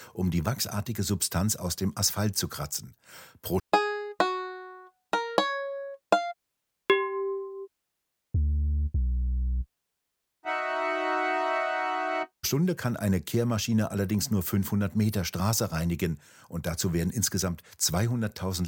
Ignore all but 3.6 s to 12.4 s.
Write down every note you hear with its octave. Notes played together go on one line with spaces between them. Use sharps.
G#4
F#4
A#4
C#5
F5
G4
D2
B1
D#4 F#4 E5 F#5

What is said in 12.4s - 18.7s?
Stunde kann eine Kehrmaschine allerdings nur 500 Meter Straße reinigen und dazu werden insgesamt 200.000